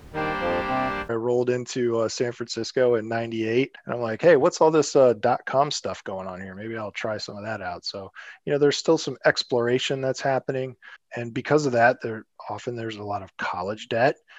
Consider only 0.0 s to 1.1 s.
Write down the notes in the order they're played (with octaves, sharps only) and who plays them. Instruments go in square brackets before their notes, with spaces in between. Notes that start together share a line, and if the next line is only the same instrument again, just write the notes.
[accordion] D#3 [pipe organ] G3 A#3 D4 G4 C5
[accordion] F2 F3
C3 C4